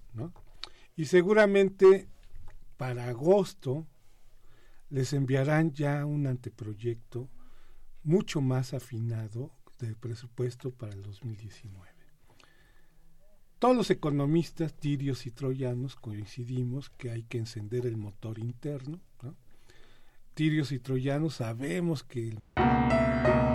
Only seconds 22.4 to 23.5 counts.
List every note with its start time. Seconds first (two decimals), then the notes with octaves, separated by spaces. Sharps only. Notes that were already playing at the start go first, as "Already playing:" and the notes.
22.57 C#2 B2 A#3 F#5
22.90 E5
23.25 C#2 B2 A#3 D#5